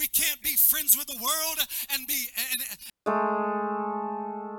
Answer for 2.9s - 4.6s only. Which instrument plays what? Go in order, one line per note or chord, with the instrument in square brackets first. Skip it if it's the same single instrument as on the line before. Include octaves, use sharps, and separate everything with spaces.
[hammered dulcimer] G#3 A3